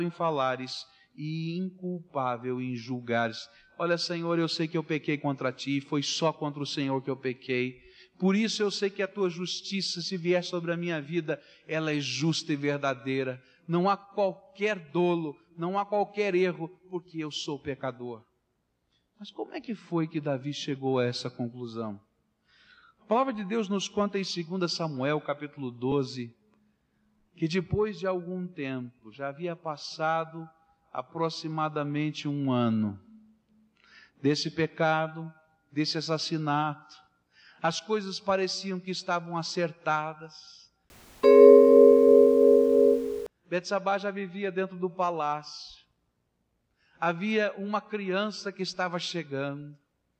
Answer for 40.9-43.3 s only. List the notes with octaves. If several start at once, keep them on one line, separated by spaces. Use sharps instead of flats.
C4 G#4 A#4 C#5